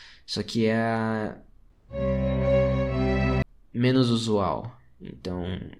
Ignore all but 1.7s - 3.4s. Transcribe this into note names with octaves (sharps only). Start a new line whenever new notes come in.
C2 C3 G3 C#5
C#5
C2 C3 G3 E5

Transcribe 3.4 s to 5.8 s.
menos usual. Então,